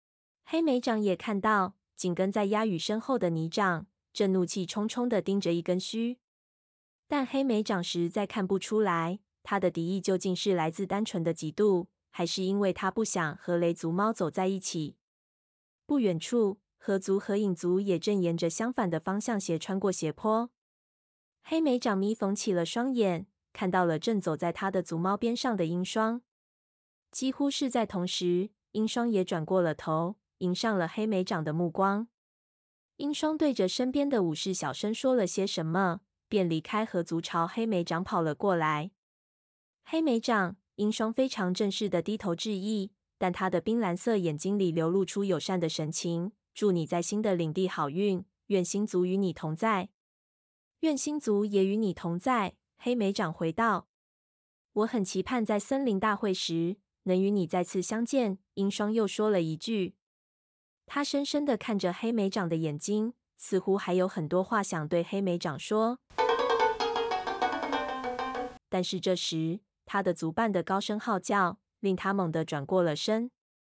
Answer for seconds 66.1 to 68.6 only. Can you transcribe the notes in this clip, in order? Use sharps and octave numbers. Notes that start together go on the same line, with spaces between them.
A4 B4
A#4 C5
B4 C#5
A#4 C5
A4 B4
G#4 A#4
G#4 A#4
F#4 G#4
F4 G4
E4 F#4
D4 E4
C#4 D#4
C4 D4
C4
B3
C4
B3 C#4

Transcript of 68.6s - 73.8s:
但是这时，他的族伴的高声号叫令他猛地转过了身。